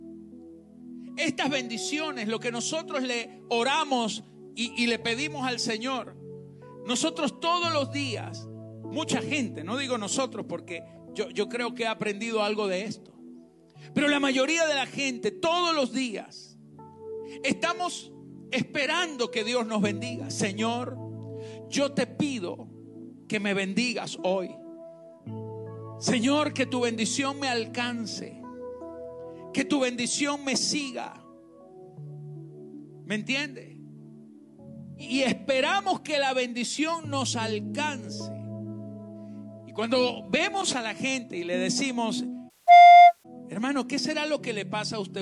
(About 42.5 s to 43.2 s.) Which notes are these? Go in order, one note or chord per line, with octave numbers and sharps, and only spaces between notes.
F5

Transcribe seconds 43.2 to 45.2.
hermano, ¿qué será lo que le pasa a usted?